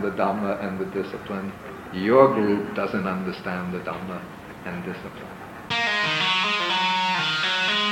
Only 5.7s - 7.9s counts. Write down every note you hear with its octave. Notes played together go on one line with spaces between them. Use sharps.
A#3
G#3
D#3
F#3
G#3
F3
F#3
F3
D#3
F#3
G#3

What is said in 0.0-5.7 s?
the Dhamma and the discipline. Your group doesn't understand the Dhamma and discipline.